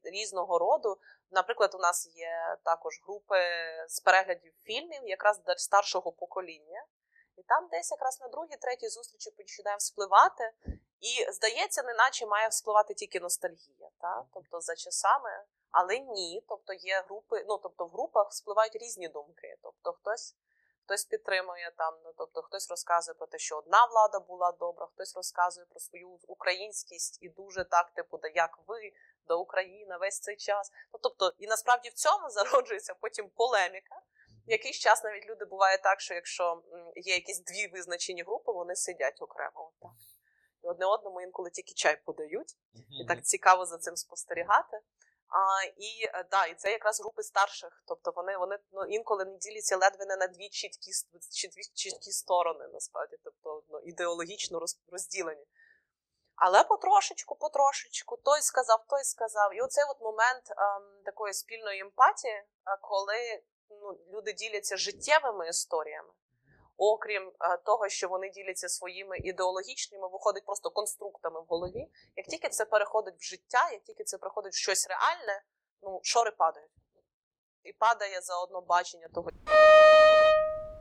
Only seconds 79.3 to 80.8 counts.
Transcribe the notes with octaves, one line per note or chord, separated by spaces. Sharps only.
D#5